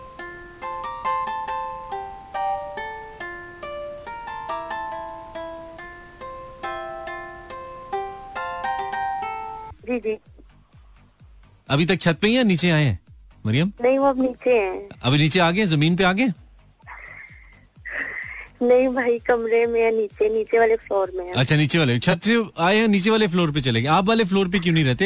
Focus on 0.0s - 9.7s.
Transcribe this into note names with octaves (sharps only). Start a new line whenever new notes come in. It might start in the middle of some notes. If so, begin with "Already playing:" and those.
Already playing: C5 C6
F4
C5 A5 C6
A#5 D6
C5 A5 C6
A5 C6
C5 A5 C6
G4
D5 G5 A#5
A4
F4
D5
A#4
A5 C6
E4 A#5 D6
A5 C6
E4
E4
F4
C5
F4 E5 G5
F4
C5
G4
C5 F5 A5
G5 A#5
G4
G5 A#5
A4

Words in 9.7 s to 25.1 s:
जी जी। अभी तक छत पे ही या नीचे आए हैं? मरियम? नहीं वो अब नीचे हैं। अभी नीचे आ गए ज़मीन पे आ गए नहीं भाई कमरे में नीचे नीचे वाले फ्लोर में है। अच्छा नीचे वाले। छत से आए हैं नीचे वाले फ्लोर पे चले गए। आप वाले फ्लोर पे क्यों नहीं रहते?